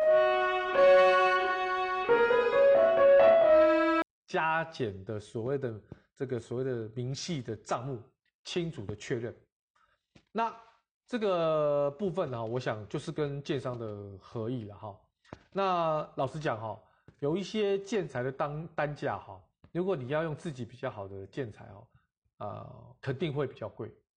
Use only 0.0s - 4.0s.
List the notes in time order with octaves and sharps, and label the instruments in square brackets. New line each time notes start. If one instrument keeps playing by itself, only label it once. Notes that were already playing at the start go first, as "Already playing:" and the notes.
Already playing: [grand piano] D#5
[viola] F#4
[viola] F#4 [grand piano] C#5
[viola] F#4
[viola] G#4 [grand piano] A#4
[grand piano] B4
C#5
[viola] F#4 [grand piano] E5
[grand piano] C#5
E5
[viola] E4 [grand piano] D#5